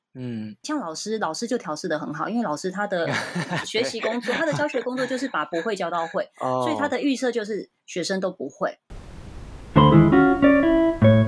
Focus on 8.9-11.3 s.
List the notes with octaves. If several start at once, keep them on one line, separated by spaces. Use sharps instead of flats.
D2 D3 A3 C5 B5 C6
E2 D#3 G#3 E4 G#4
C#4 F4 F#4
C#4 D5
E4
A2 C#5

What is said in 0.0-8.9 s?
嗯像老师，老师就调试的很好，因为老师他的学习工作，他的教学工作就是把不会教到会，哦，所以他的预设就是学生都不会。